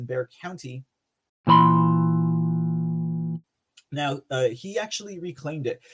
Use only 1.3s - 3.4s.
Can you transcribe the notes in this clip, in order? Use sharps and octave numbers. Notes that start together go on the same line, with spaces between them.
A#2 E3 C5 B5 C6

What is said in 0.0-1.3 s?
and Bexar County.